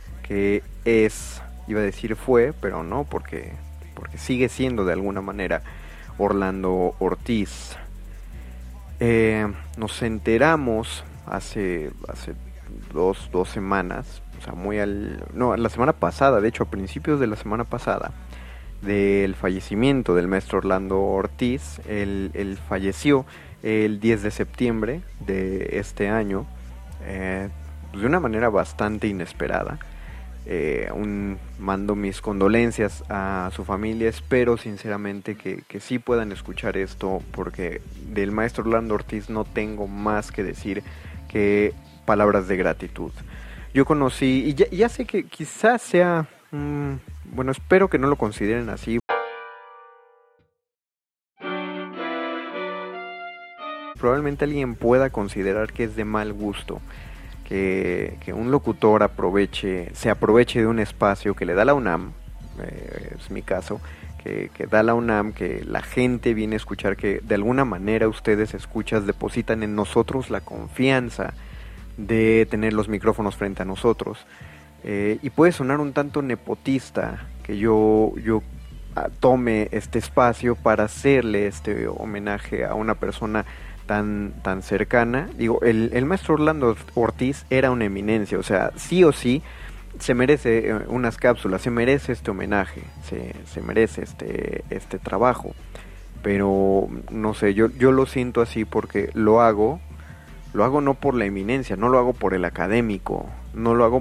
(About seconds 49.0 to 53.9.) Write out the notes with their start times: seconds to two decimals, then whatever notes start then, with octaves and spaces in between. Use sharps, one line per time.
49.09 A#4 B4 D5 F5 G5 G#5
51.41 F#3 D4 F#4 G5
51.93 C4 E4 F4 B4 D5
52.52 F#3 D4 F#4 B4 D5
52.94 F5
53.59 D4 D#5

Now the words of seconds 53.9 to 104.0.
Probablemente alguien pueda considerar que es de mal gusto que, un locutor aproveche, se aproveche de un espacio que le da la UNAM, eh, es mi caso, que, da la UNAM, que la gente viene a escuchar, que de alguna manera ustedes escuchas, depositan en nosotros la confianza de tener los micrófonos frente a nosotros. Eh, y puede sonar un tanto nepotista que yo, yo tome este espacio para hacerle este homenaje a una persona tan, tan cercana. Digo, el, el maestro Orlando Ortiz era una eminencia, o sea, sí o sí se merece eh, unas cápsulas, se merece este homenaje, se, se merece este, este trabajo. Pero no sé, yo, yo lo siento así porque lo hago lo hago no por la eminencia, no lo hago por el académico, no lo hago